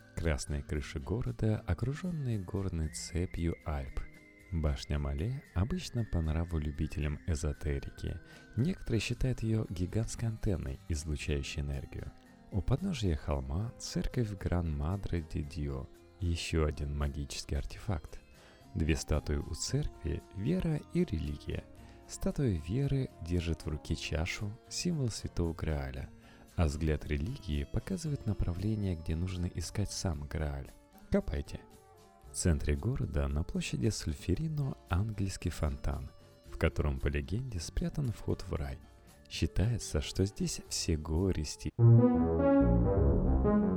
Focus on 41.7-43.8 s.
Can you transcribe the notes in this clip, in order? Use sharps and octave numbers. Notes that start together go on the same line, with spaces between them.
A#2
B3
E2
C#4
A#1
G2
C#2
D1
C2
G#3
F#2